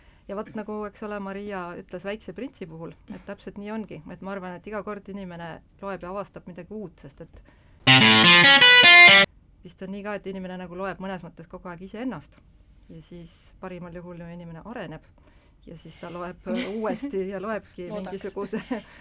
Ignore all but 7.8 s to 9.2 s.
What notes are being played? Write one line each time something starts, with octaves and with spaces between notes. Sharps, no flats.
C3
A2
F3
C#4
B4
F4
G3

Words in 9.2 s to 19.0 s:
vist on nii ka, et inimene nagu loeb mõnes mõttes kogu aeg iseennast. Ja siis parimal juhul ju inimene areneb. Ja siis ta loeb uuesti ja loebki mingisuguse